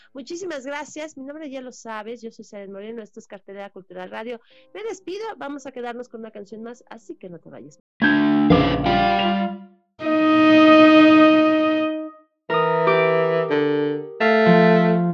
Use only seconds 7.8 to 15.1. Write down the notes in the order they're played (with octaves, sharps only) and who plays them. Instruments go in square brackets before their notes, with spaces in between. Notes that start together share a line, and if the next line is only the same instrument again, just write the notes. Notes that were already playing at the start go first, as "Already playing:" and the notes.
[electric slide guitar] A3 D4 [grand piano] G6 G#6
[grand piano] A#1 C#3 D6 [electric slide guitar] B4 C5 F5
[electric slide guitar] G3 D5 G5 [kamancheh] F4
[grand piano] F7
[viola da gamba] D#4 D#5
[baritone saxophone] E3 [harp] A#4 D#6
[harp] G4 D6
[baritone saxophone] D3
[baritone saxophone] A3 [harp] F5
[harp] F3